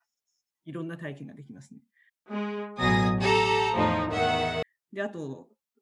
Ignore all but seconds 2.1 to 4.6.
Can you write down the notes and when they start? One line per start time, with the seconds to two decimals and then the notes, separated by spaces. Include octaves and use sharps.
2.29 G#3
2.78 A1 B2 F#3 G#5 D#6 A#6
3.20 G4 A4 A#5
3.75 E2 A2 F3 D#4
4.10 E2 D#3 E5 F#5